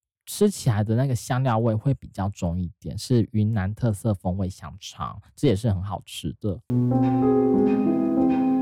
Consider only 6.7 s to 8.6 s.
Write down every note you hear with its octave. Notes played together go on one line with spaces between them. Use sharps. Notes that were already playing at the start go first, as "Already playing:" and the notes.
Already playing: B2
C4
G#4
G#3
E3
C4